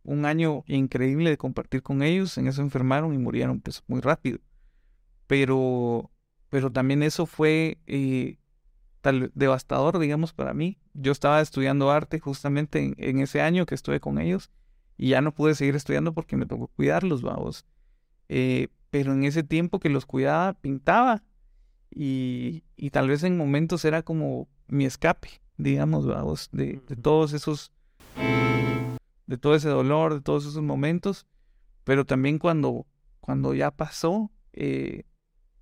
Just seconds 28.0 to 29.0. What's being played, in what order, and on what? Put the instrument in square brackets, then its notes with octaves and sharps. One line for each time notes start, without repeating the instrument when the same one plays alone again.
[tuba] C#2 [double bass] B2 [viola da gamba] C4 E4 A4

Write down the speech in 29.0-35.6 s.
de todo ese dolor, de todos esos momentos, pero también cuando, cuando ya pasó, eh,